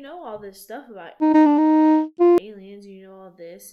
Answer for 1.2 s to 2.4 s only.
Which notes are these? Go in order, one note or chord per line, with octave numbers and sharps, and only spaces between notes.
D#4
D#4
D4
D#4
F4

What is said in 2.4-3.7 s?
aliens, you know all this,